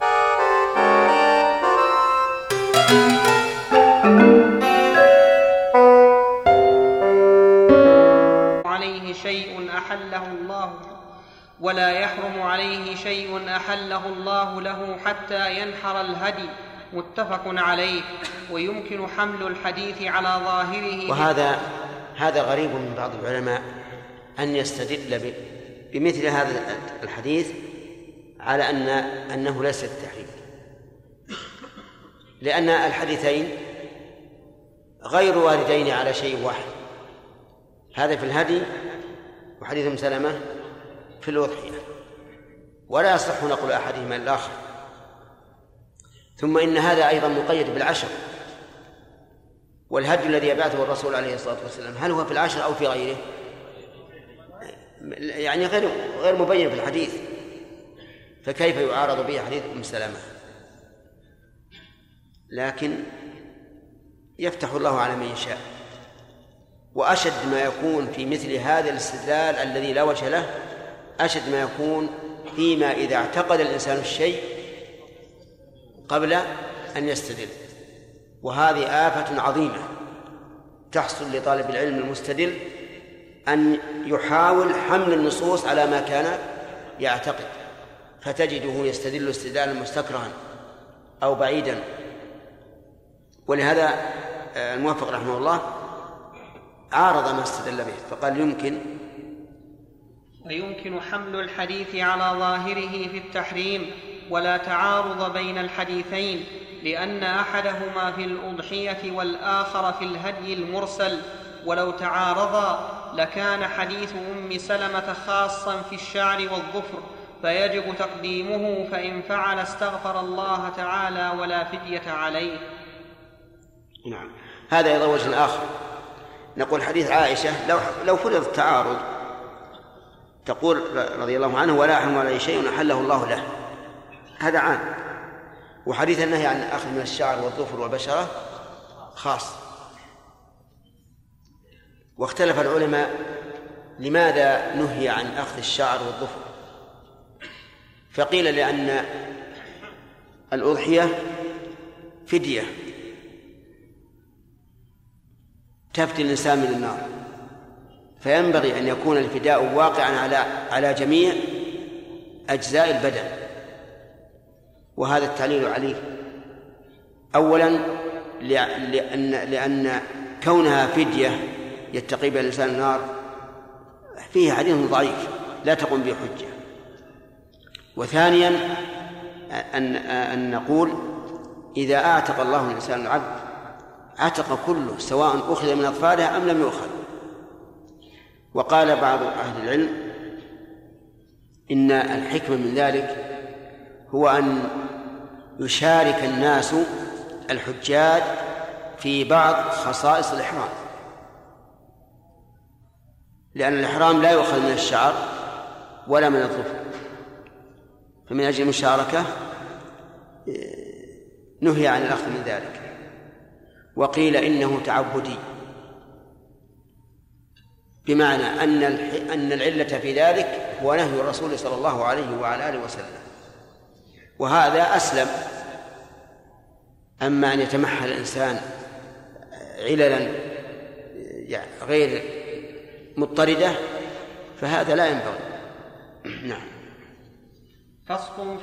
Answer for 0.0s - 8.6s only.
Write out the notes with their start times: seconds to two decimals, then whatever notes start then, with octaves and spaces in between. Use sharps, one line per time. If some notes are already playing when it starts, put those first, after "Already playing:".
0.01 G#4 A#4 D5 F#5 G#5
0.38 G4 A4 C5
0.75 G#3 C#4 F#4 A4 A#4 G5
1.07 D4 A#4 D5 G5 A5 A#5
1.62 F4 F#4 A#4 C5 D5
1.77 C5 E6
2.50 G4
2.74 E5 F5
2.88 B3 G#4
3.10 G5
3.25 A#4 A5
3.71 C4 A4 C5 G5 A5
4.03 G#3 G4 A4 D5
4.18 A#3 B3 D#4 A#4
4.61 C4 F#4
4.94 C#5 E5 F#5 G#6
5.74 B3
6.46 C3 F5
7.02 G3
7.69 C#4
7.85 E3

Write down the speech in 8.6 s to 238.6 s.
عليه شيء أحله الله ولا يحرم عليه شيء أحله الله له حتى ينحر الهدي متفق عليه. ويمكن حمل الحديث على ظاهره وهذا هذا غريب من بعض العلماء أن يستدل بمثل هذا الحديث على أن أنه ليس التحريم لأن الحديثين غير واردين على شيء واحد. هذا في الهدي وحديث أم سلمة في الأضحية ولا يصح نقل أحدهما الآخر. ثم إن هذا أيضا مقيد بالعشر. والهدي الذي يبعثه الرسول عليه الصلاة والسلام هل هو في العشر أو في غيره؟ يعني غير غير مبين في الحديث. فكيف يعارض به حديث أم سلمة؟ لكن يفتح الله على من يشاء. وأشد ما يكون في مثل هذا الاستدلال الذي لا وجه له أشد ما يكون فيما إذا اعتقد الإنسان الشيء قبل أن يستدل. وهذه آفة عظيمة. تحصل لطالب العلم المستدل أن يحاول حمل النصوص على ما كان يعتقد فتجده يستدل استدلالا مستكرها أو بعيدا. ولهذا آه، الموفق رحمه الله عارض ما استدل به فقال يمكن ويمكن حمل الحديث على ظاهره في التحريم ولا تعارض بين الحديثين. لأن أحدهما في الأضحية والآخر في الهدي المرسل ولو تعارضا لكان حديث أم سلمة خاصا في الشعر والظفر فيجب تقديمه فإن فعل استغفر الله تعالى ولا فدية عليه. نعم. هذا أيضا وجه آخر. نقول حديث عائشة لو لو فرض التعارض تقول رضي الله عنه ولا أحرم عليه شيء أحله الله له. هذا عام. وحديث النهي عن الأخذ من الشعر والظفر والبشرة خاص. واختلف العلماء لماذا نهي عن أخذ الشعر والظفر. فقيل لأن الأضحية فدية تفتي الإنسان من النار فينبغي أن يكون الفداء واقعا على على جميع أجزاء البدن. وهذا التعليل عليه. أولا لأن لأن كونها فدية يتقي بها الإنسان النار فيه حديث ضعيف لا تقوم به حجة. وثانيا أن أن نقول إذا أعتق الله الإنسان العبد عتق كله سواء أخذ من أطفاله أم لم يؤخذ. وقال بعض أهل العلم إن الحكمة من ذلك هو أن يشارك الناس الحجاج في بعض خصائص الإحرام. لأن الإحرام لا يؤخذ من الشعر ولا من الظفر. فمن أجل المشاركة نهي عن الأخذ من ذلك. وقيل إنه تعبدي. بمعنى أن أن العلة في ذلك هو نهي الرسول صلى الله عليه وعلى آله وسلم. وهذا أسلم. أما أن يتمحل الإنسان عللا يعني غير مضطردة فهذا لا ينبغي. نعم. فصل